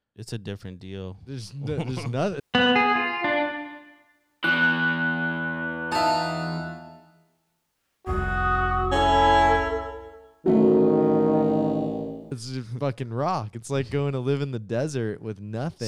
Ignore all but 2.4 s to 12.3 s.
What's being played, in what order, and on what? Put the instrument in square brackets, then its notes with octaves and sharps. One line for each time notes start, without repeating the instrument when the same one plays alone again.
[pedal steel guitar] B3
G#4
F4
D4
[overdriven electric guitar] E2 E3 [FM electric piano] F#6
[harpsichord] D#4 F4 [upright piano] E5 A5
[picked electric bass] F1 C2 [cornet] F#4 [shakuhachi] D#6
[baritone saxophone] C#4 [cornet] E4 [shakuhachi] A4
[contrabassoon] A1 [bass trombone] D#3 [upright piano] F#3 A3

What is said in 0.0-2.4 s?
it's a different deal. There's no, there's nothing.